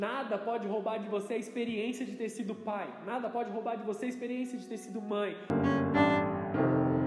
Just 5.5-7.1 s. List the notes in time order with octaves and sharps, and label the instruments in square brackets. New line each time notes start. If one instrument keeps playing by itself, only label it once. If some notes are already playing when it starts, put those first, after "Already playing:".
Already playing: [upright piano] G1 F#2 D3 G3 A#3
[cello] C#4
[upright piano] A1 G2 D3 G3 [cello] D4
[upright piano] F1 F2 C3 D#3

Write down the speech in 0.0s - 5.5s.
Nada pode roubar de você a experiência de ter sido pai. Nada pode roubar de você a experiência de ter sido mãe.